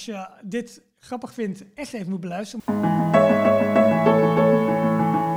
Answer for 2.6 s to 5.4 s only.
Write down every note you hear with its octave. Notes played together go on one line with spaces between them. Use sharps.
G#2
E3
G#2
G#2 C#5 E5
G#2
G#2 C#5 E5
G#2
A2 C#5 E5
E3
A2 A4 C#5
E3
A2 A4 C#5
A2
E3
A2
E3
E3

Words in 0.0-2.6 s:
je dit grappig vindt, echt even moet beluisteren.